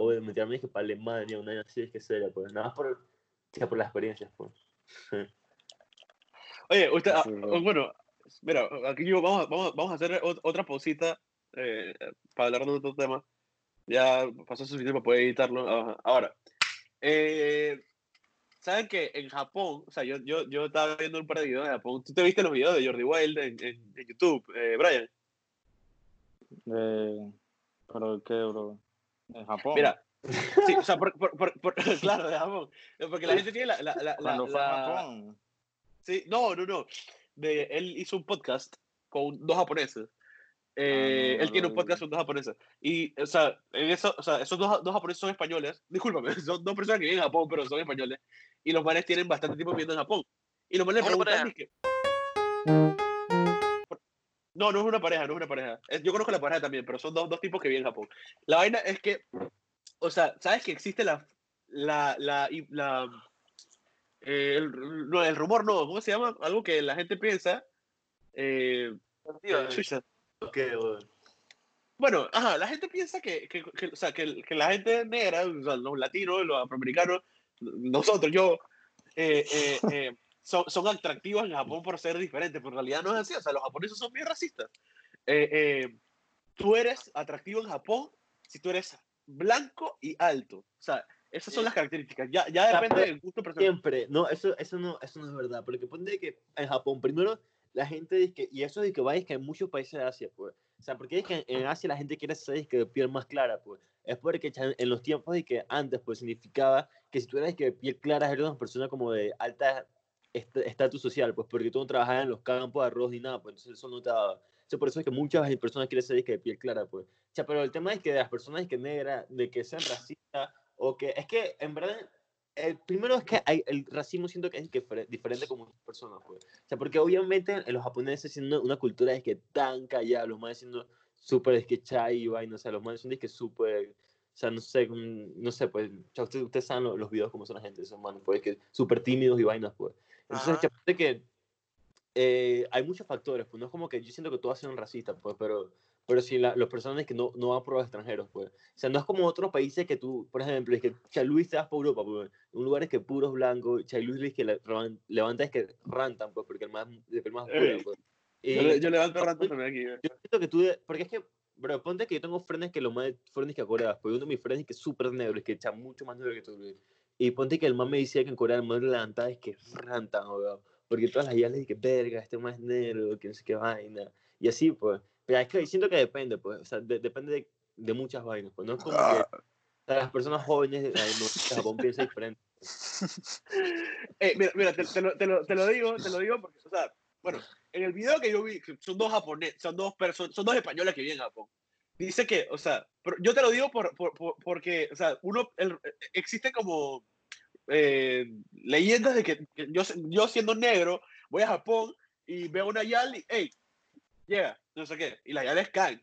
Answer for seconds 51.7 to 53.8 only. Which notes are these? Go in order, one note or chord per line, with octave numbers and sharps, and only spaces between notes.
C5
C#5
G#4
D#3 G4
G#4
F3 A#4
G#4
G#4